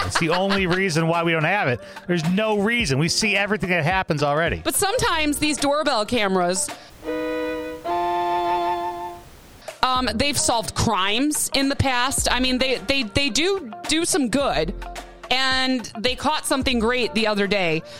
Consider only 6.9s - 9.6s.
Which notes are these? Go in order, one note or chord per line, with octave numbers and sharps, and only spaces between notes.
D#4 B4
F4 A5